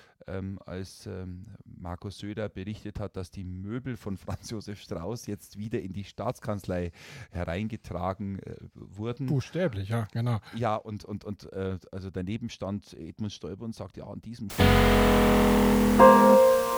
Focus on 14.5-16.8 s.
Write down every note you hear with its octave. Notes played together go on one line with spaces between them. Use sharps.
F#1 G#3 B3
A#3 C5